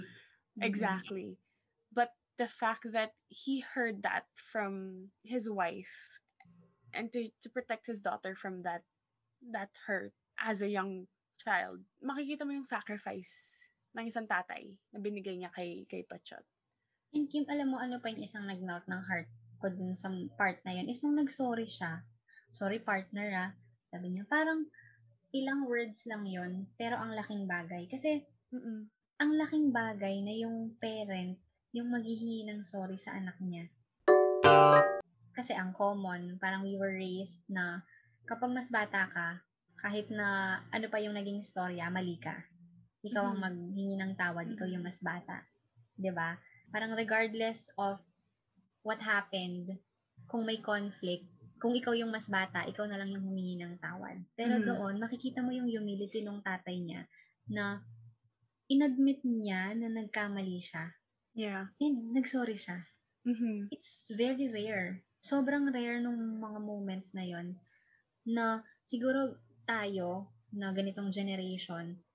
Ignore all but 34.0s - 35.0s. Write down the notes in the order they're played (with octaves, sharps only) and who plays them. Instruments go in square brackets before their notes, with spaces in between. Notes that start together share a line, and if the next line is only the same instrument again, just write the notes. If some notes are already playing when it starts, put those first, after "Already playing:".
[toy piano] F#4 G#4 F#5 [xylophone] D5
[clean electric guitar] D3 [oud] G4 [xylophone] A#4 F5 F#6
[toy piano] D5 [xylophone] D#6 A#6